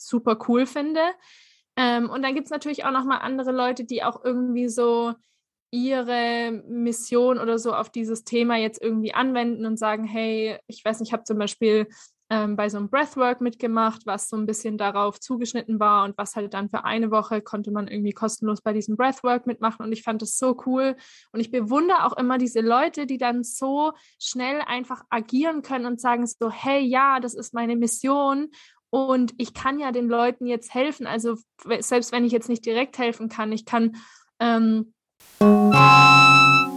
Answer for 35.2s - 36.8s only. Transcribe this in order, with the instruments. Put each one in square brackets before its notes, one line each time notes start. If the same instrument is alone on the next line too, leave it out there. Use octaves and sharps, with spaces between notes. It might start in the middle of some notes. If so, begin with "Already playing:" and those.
[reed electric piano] G#3 [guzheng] F#4
[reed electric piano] C#3 [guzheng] F#3 C4 C#4 [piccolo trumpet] E6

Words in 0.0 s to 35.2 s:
super cool finde. Ähm, und dann gibt es natürlich auch nochmal andere Leute, die auch irgendwie so ihre Mission oder so auf dieses Thema jetzt irgendwie anwenden und sagen, hey, ich weiß nicht, ich habe zum Beispiel ähm, bei so einem Breathwork mitgemacht, was so ein bisschen darauf zugeschnitten war und was halt dann für eine Woche konnte man irgendwie kostenlos bei diesem Breathwork mitmachen und ich fand das so cool. Und ich bewundere auch immer diese Leute, die dann so schnell einfach agieren können und sagen so, hey, ja, das ist meine Mission und ich kann ja den Leuten jetzt helfen. Also selbst wenn ich jetzt nicht direkt helfen kann, ich kann ähm,